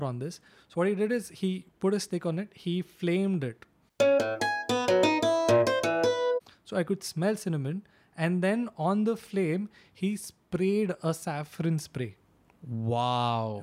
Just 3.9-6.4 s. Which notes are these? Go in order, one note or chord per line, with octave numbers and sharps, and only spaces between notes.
C#4
A2
G#5
B3
F#3
D#4
E4
A#2
C5
E3
B4